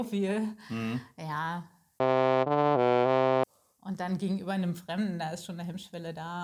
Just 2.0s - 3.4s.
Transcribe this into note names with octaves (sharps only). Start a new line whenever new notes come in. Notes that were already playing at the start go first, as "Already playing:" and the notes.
Already playing: C3
D3
B2
C3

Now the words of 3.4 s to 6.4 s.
und dann gegenüber einem Fremden, da ist schon eine Hemmschwelle da,